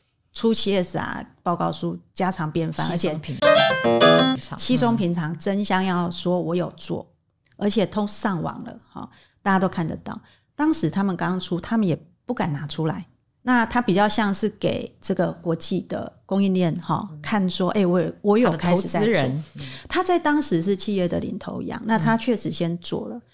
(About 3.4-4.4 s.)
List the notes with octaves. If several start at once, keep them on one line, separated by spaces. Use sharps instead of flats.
D4 C5 D#5
E5 F5 G5 A5
C5
A#2
E3 B3 G#4 B4 D5
C4